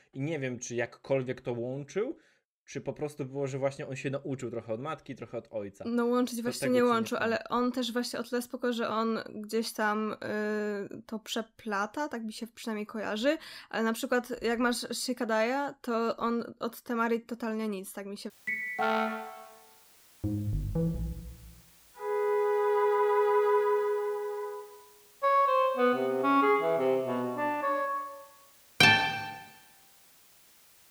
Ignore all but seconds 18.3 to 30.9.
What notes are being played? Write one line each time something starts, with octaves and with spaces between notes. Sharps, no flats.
B6 C#7
A3 F#5 G5 F6
G#2
G1
E3
A#1
G#4 B4
C#5
C5
B3
C3
C#4
G#4
E3
C3
B2
D4
C#5
G5 A5